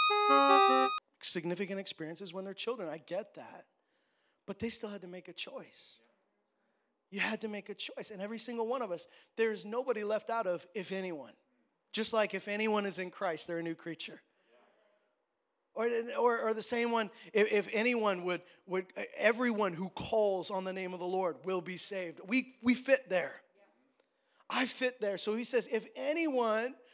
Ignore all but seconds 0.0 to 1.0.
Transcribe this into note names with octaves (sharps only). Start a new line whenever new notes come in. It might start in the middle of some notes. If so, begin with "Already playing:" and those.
Already playing: D#6
G#4
C#4
G4
C4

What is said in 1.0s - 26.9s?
significant experiences when they're children. I get that. But they still had to make a choice. You had to make a choice. And every single one of us, there's nobody left out of if anyone. Just like if anyone is in Christ, they're a new creature. Or, or, or the same one, if, if anyone would, would, everyone who calls on the name of the Lord will be saved. We, we fit there. I fit there. So he says, if anyone